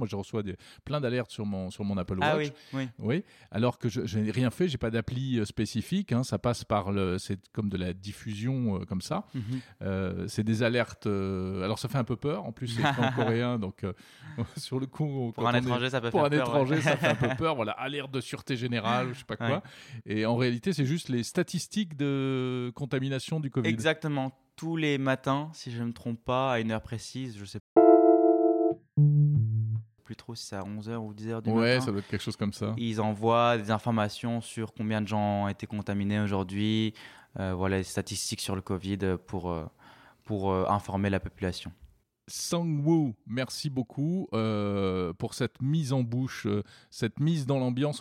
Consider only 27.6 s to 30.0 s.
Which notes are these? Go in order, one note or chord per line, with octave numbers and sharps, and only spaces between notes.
E4 F4 A4 E5 F5
D3
A2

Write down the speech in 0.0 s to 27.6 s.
Moi, je reçois des, plein d'alertes sur mon sur mon Apple Watch. Ah oui, oui. Oui, alors que je, je n'ai rien fait, j'ai pas d'appli euh, spécifique. Hein, ça passe par le, c'est comme de la diffusion euh, comme ça. Mhm. Euh, c'est des alertes. euh, alors ça fait un peu peur. En plus, c'est en coréen, donc euh, sur le coup, Pour un est- étranger, ça peut pour faire un peur. étranger, ouais. ça fait un peu peur. Voilà, alerte de sûreté générale, je sais pas quoi. Ouais. Et en réalité, c'est juste les statistiques de contamination du Covid. Exactement. Tous les matins, si je ne me trompe pas, à une heure précise, je sais